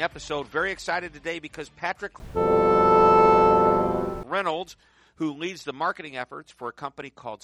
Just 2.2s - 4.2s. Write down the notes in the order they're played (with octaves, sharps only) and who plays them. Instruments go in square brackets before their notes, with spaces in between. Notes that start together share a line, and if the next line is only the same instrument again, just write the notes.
[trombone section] F2 B2 G3 [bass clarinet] A4